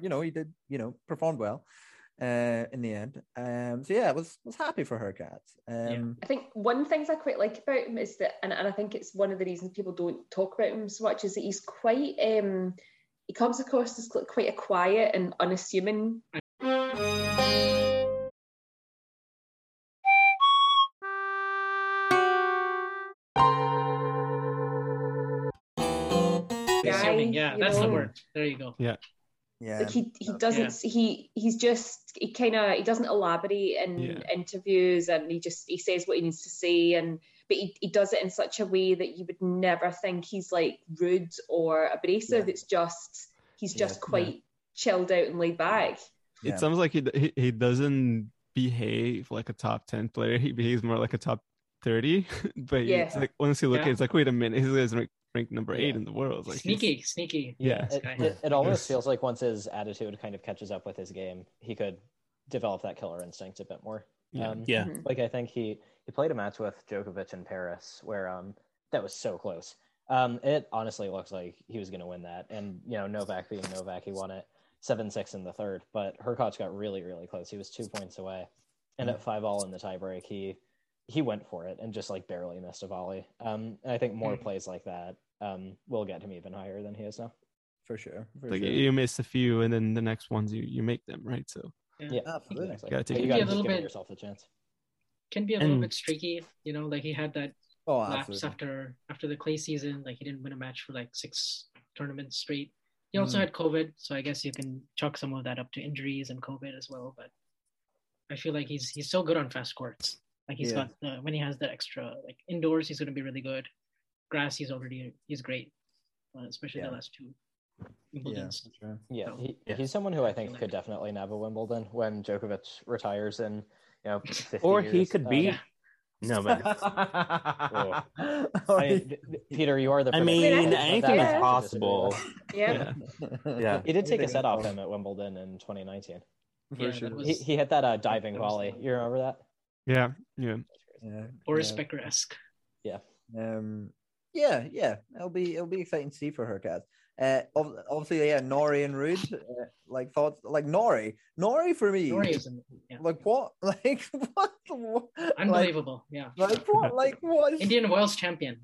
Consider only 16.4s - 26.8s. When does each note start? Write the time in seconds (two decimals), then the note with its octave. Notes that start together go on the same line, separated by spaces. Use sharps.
16.62 C4
16.96 G1 G#3 D#6
17.38 C4
20.04 G5
20.40 C#6
21.03 G4
22.11 F#4
23.36 C#3 A4 B4 G5 A#5 C6
25.78 D#2 E3 D6
26.10 G2 F3
26.50 A#3
26.67 F#4 G#5 A#5 B5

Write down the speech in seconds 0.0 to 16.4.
you know he did you know performed well uh in the end. Um. So yeah, I was was happy for Hurkacz. Um. I think one things I quite like about him is that, and, and I think it's one of the reasons people don't talk about him so much, is that he's quite, um, he comes across as quite a quiet and unassuming guy.